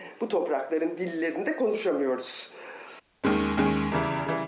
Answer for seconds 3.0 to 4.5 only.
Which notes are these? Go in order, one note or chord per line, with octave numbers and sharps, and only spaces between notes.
D#2 D#3 G#3 C#4
D#2 D#3 G#3 C#4
E2 C#3 E3 G3
C#3 E3 G3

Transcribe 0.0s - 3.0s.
Bu toprakların dillerinde konuşamıyoruz.